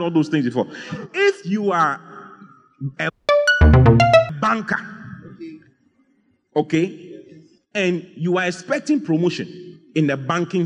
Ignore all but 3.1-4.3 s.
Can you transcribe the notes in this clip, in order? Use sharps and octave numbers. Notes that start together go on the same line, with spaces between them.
D5
F#6
D#2
C3
A#2
F5
E5